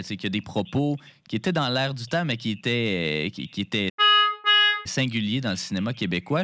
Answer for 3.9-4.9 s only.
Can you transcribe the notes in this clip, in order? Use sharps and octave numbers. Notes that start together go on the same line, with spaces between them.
G#4
G#4